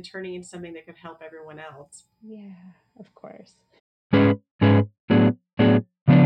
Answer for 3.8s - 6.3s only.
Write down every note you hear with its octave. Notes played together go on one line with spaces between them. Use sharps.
G#2 G#3 C#4 G#4 B4
G#2 G#3 C#4 G#4 B4
A2 F#3 B3 D4 G#4
A2 F#3 B3 D4 G#4
C#3 F3 B3 D4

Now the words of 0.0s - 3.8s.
turning into something that could help everyone else. Yeah, of course,